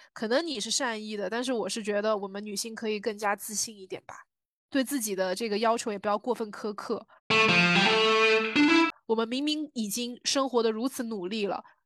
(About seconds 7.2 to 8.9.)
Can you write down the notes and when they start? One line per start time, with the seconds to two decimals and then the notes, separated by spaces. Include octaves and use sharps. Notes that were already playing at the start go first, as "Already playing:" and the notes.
7.31 A3
7.49 F3
7.75 G3
7.85 A3
8.56 D4
8.68 E4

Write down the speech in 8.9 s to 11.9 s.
我们明明已经生活的如此努力了，